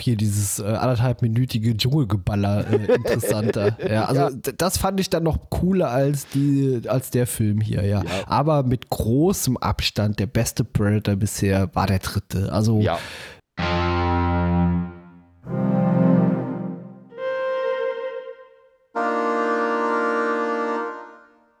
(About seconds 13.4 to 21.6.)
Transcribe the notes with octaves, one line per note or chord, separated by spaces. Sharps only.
F2 F3
C3 D#3 F3 G3 C4
A#4 C5
A#3 D4 D#4 F4 A#4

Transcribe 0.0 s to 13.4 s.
hier dieses äh, anderthalbminütige Dschungelgeballer äh, interessanter. ja, also ja. das fand ich dann noch cooler als die, als der Film hier, ja. ja. Aber mit großem Abstand der beste Predator bisher war der dritte. Also ja